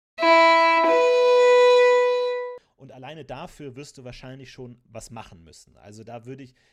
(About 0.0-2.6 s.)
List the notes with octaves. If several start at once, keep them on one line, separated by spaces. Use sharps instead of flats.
E4
B4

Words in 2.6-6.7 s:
und alleine dafür wirst du wahrscheinlich schon was machen müssen. Also da würde ich,